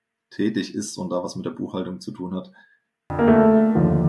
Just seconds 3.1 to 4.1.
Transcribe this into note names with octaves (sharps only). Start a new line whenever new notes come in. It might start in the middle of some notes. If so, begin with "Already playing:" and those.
Already playing: F2 D3
A#3
A3
D#2 D3 F3